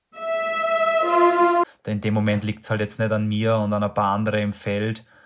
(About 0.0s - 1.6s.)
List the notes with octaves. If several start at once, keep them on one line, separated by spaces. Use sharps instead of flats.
E5
F4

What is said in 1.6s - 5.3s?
in dem Moment liegt es halt jetzt nicht an mir und an ein paar andere im Feld,